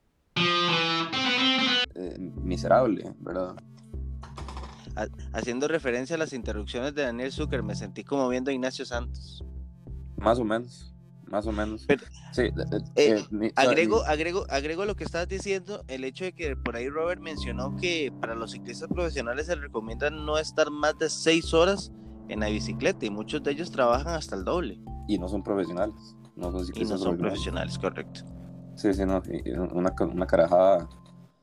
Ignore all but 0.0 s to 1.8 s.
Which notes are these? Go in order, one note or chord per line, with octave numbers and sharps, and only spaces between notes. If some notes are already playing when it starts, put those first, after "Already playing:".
F3
E3
C4
B3
C4
C4
B3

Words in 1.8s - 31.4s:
eh, miserable, ¿verdad? Ha- Haciendo referencia a las interrupciones de Daniel Zucker, me sentí como viendo a Ignacio Santos. Más o menos, más o menos. Pero- sí, eh, Eh, ni- Agrego, agrego, agrego lo que estabas diciendo, el hecho de que por ahí Robert mencionó que para los ciclistas profesionales se recomienda no estar más de seis horas en la bicicleta y muchos de ellos trabajan hasta el doble y no son profesionales. No son y no son profesionales. correcto. Sí, sí, no, una, una carajada